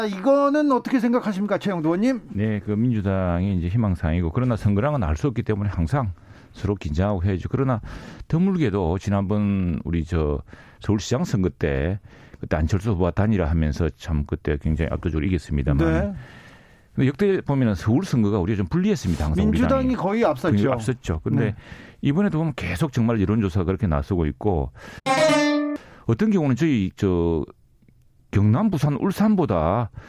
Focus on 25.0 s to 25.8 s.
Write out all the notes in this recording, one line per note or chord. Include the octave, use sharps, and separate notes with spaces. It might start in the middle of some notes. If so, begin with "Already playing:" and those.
C4
D#4
D4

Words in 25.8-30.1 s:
어떤 경우는 저희 저 경남, 부산, 울산보다